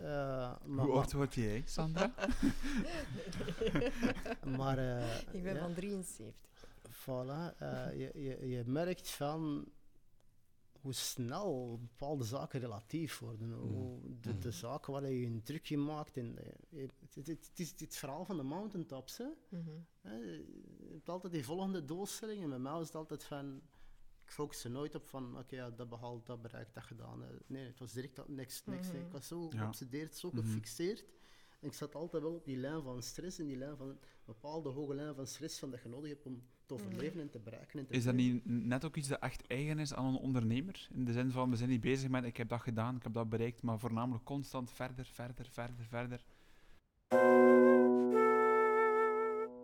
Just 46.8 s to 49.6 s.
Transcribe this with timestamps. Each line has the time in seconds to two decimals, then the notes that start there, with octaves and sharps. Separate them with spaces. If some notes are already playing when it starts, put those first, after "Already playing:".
47.12 B2 C5
48.12 A4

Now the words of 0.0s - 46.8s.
eh, maar, Hoe oud word jij, Sandra? maar eh, Ik ben ja, van 73. Voilà, eh, je, je, je merkt van hoe snel bepaalde zaken relatief worden. Hoe de, de zaken waar je een trucje maakt. En, het, het, het, het is het verhaal van de mountaintops. Hè. Hè, Je hebt altijd die volgende doelstelling. En bij mij was het altijd van... Ik focus er nooit op van, oké, ja, dat behaald, dat bereikt, dat gedaan. Eh, Nee, het was direct dat next, next. Mhm. Ik was zo Ja. geobsedeerd, zo Mhm. gefixeerd. En ik zat altijd wel op die lijn van stress en die lijn van, een bepaalde hoge lijn van stress van dat je nodig hebt om te overleven en te bereiken. En te Is dat niet net ook iets dat echt eigen is aan een ondernemer? In de zin van, we zijn niet bezig met, ik heb dat gedaan, ik heb dat bereikt, maar voornamelijk constant verder, verder, verder, verder.